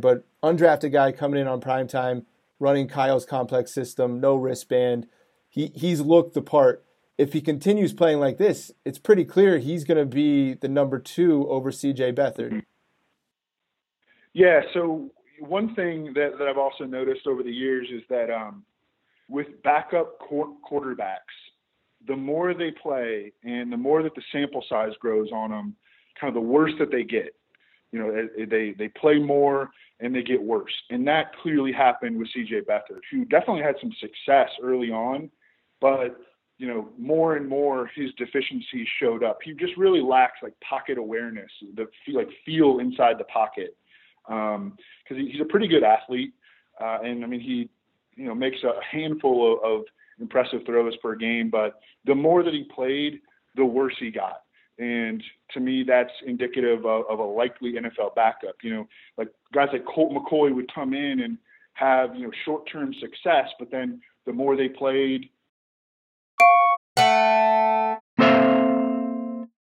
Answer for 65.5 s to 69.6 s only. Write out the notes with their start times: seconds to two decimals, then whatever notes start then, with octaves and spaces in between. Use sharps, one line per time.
66.40 F5 C#6 D7
66.97 A3 F#5
68.19 A#3 C4 A4 C5 E5 F5